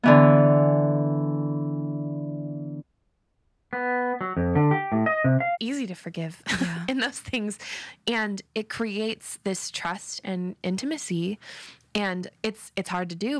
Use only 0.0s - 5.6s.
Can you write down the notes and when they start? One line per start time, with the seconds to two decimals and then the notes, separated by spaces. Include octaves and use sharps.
0.03 D3 E3 B3
3.73 B3
4.21 F#3
4.37 F2
4.55 D3
4.71 G4
4.92 A2
5.06 D#5
5.24 C3
5.40 F5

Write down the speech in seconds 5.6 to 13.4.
easy to forgive in those things and it creates this trust and intimacy and it's it's hard to do